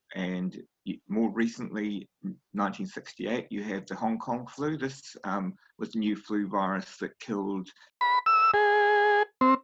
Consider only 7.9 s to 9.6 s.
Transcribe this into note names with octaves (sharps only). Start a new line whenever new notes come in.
B5
E6
G#4
C4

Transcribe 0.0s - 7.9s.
and more recently, 1968, you have the Hong Kong flu. This um, was a new flu virus that killed